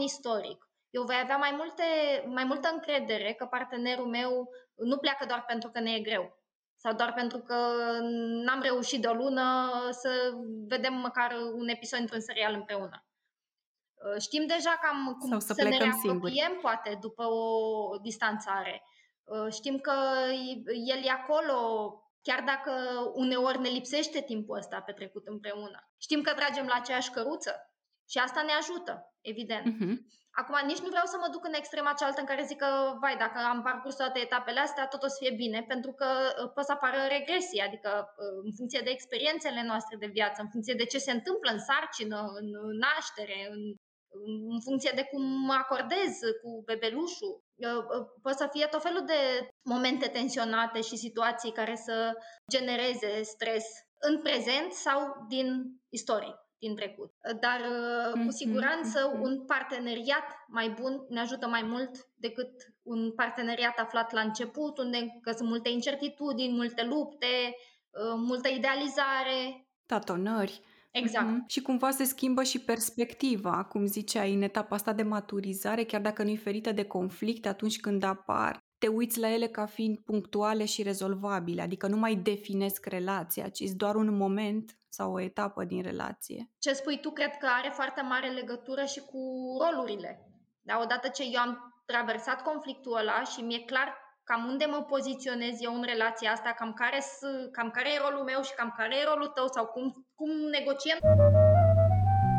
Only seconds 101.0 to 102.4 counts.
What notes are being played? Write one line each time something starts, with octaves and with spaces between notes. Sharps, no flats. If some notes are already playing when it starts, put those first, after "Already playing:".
G2 E3 A3 D#5
D5
D#5
F5
E5
E5
F#5
G5
B2 F#3